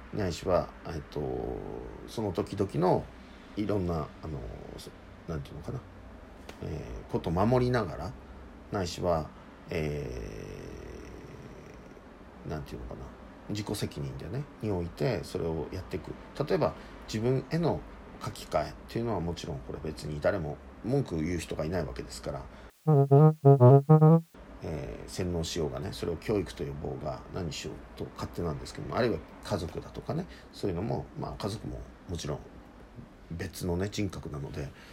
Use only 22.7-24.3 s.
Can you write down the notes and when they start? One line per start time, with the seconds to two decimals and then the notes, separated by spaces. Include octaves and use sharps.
22.87 D#3
22.94 C#3
23.11 C#3
23.20 D#3
23.45 C#3
23.60 B2
23.71 C#3
23.89 D#3
24.01 D#3
24.09 E3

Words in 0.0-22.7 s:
ないしは、えっと、その時々のいろんなあのなんていうのかな、えーことを守りながらないしは、えーなんていうのかな自己責任でねにおいてそれをやっていく。例えば自分への書き換えっていうのはもちろんこれ別に誰も文句言う人がいないわけですから、